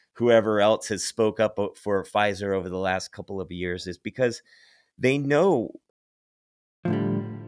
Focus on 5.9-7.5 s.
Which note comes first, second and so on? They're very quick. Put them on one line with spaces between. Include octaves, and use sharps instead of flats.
F3 A2 D3 G3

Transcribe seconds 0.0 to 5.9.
whoever else has spoke up for Pfizer over the last couple of years is because they know